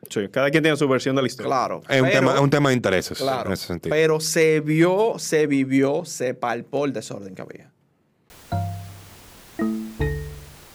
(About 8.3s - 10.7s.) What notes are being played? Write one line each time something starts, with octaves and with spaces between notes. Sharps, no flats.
G2 E3 F5
A3 E4
A#1 D#2 D3 A4 A#6